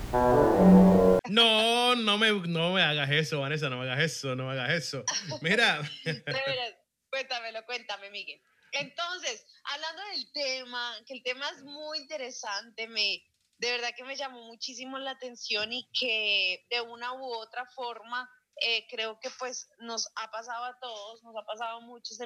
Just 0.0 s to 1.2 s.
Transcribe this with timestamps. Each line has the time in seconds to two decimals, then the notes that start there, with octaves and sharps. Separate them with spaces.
0.13 B2
0.33 D3
0.43 A2
0.52 G2 F#3
0.73 G2
0.92 F#2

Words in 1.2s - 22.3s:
No, no me, no me hagas eso, Vanessa, no me hagas eso, no me hagas eso. Mira. cuéntamelo, cuéntame, Miguel. Entonces, hablando del tema, que el tema es muy interesante, me, de verdad que me llamó muchísimo la atención y que de una u otra forma eh, creo que pues nos ha pasado a todos, nos ha pasado a muchos de